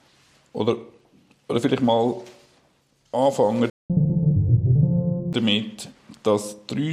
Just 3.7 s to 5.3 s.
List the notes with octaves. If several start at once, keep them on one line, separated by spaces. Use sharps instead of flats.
F3
D3
F3
D3
G2
A#2
C3
D3
F3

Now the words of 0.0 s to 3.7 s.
oder, oder vielleicht mal anfangen